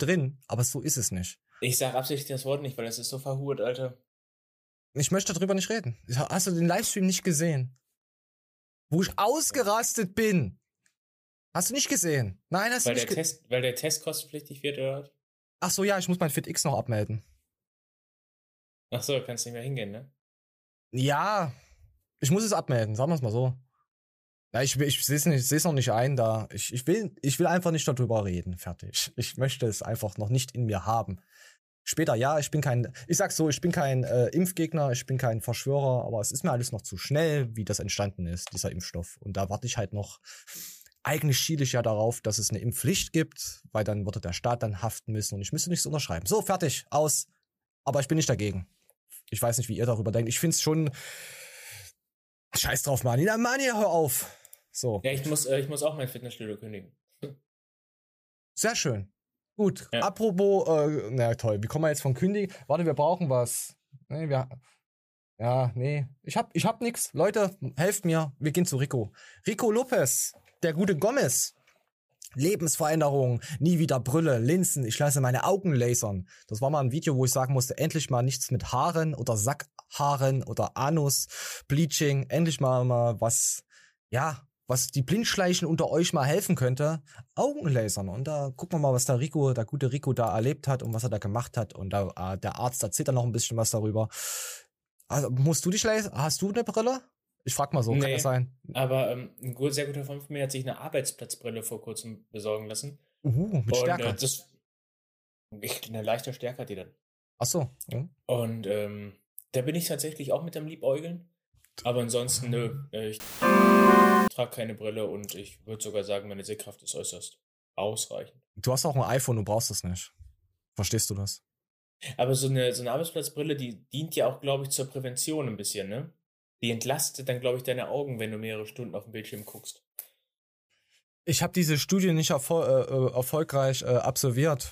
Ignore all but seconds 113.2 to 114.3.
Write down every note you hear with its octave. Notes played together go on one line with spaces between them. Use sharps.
F3 G3 A3 B3 C5 D5
F#4 C6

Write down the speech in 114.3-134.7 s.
trage keine Brille und ich würde sogar sagen, meine Sehkraft ist äußerst ausreichend. Du hast auch ein iPhone, du brauchst das nicht. Verstehst du das? Aber so eine, so eine Arbeitsplatzbrille, die dient ja auch, glaube ich, zur Prävention ein bisschen, ne? Die entlastet dann, glaube ich, deine Augen, wenn du mehrere Stunden auf dem Bildschirm guckst. Ich habe diese Studie nicht erfol äh, äh, erfolgreich äh, absolviert.